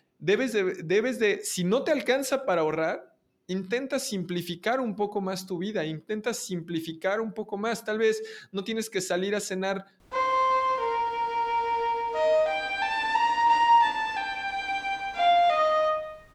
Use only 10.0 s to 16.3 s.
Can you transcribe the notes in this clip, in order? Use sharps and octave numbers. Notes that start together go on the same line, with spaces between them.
C5
A#4
D#5
G5
A5
A#5
A#5
A5
G5
F5
D#5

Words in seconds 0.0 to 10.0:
Debes de, debes de, si no te alcanza para ahorrar, Intenta simplificar un poco más tu vida, intenta simplificar un poco más. Tal vez no tienes que salir a cenar